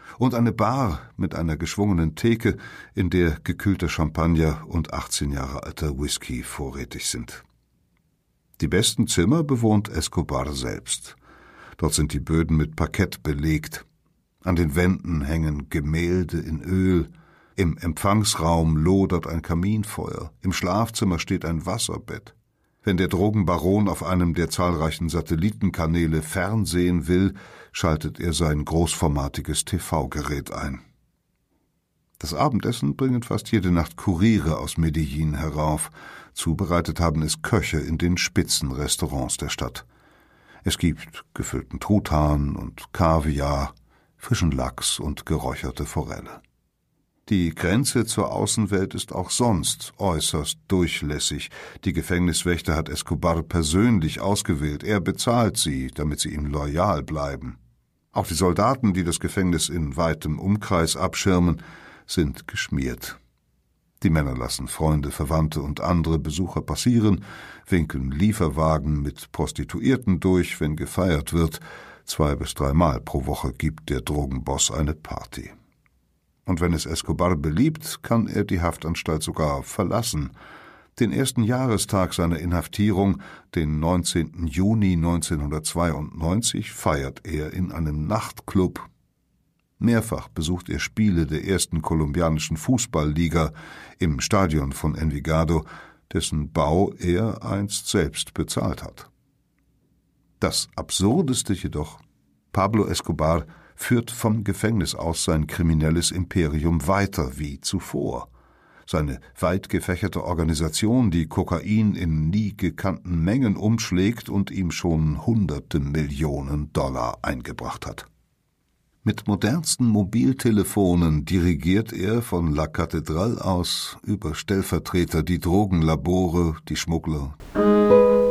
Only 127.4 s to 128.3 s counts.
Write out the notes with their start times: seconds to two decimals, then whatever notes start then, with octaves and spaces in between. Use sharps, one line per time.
127.56 G#3 D#4
127.90 B4